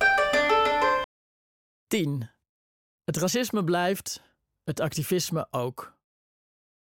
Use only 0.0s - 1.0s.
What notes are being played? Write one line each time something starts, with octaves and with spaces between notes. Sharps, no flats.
G5
D5
D4
A4
D4
C5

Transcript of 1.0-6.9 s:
10. Het racisme blijft, het activisme ook.